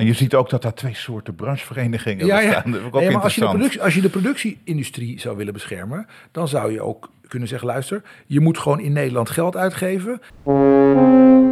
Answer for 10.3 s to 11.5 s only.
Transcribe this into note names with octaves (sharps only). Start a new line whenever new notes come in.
C#3
C4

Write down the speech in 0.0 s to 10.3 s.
En je ziet ook dat daar twee soorten brancheverenigingen ja, ja. bestaan. Dat ook Nee, maar als je, de productie, als je de productieindustrie zou willen beschermen, dan zou je ook kunnen zeggen: luister, je moet gewoon in Nederland geld uitgeven.